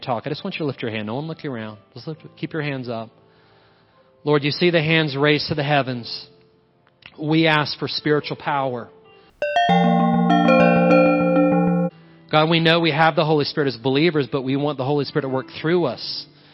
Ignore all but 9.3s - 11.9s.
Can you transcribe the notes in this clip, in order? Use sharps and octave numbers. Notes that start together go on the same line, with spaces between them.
D5
F5
F3 G5
A#3
A#3
F3
D4 F5
A#3 C5
F3 D5
F3
D4 C5
D4
F3
D4
F3
F3